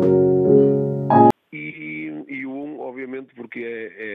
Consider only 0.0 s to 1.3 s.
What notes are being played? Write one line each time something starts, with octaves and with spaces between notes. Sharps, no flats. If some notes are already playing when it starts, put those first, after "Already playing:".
Already playing: F#2 C#3 F#3 C#4 F#4 A#4
C#3 G#3 C#4
A#2 G#3 C#4 D#5 G#5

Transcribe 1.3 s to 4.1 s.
e, e o 1, obviamente, porque é,